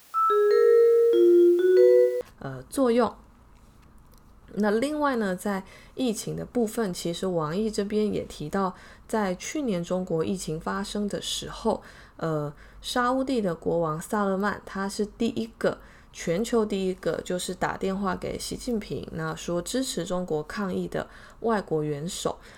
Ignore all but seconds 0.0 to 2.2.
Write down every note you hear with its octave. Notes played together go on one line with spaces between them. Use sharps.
E6
G#4
A#4
F4
F#4
B4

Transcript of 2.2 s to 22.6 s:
呃作用。那另外呢，在疫情的部分，其实王毅这边也提到，在去年中国疫情发生的时候，呃，沙乌地的国王萨勒曼他是第一个，全球第一个就是打电话给习近平，那说支持中国抗疫的外国元首。